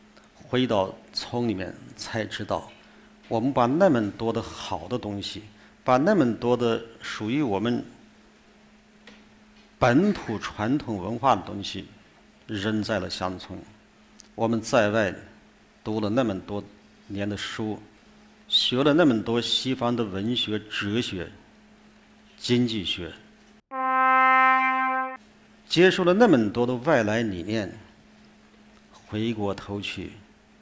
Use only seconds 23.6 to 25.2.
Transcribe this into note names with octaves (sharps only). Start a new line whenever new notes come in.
C4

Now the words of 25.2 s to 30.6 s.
接受了那么多的外来理念，回过头去，